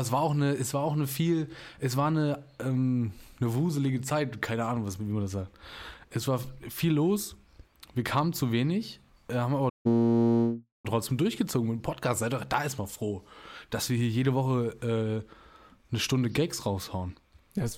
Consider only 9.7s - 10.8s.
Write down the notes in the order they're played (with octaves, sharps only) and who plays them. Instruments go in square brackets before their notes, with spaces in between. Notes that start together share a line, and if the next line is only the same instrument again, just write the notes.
[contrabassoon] A#2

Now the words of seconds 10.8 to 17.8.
trotzdem durchgezogen mit dem Podcast. Seid doch da erstmal froh, dass wir hier jede Woche äh, eine Stunde Gags raushauen. dass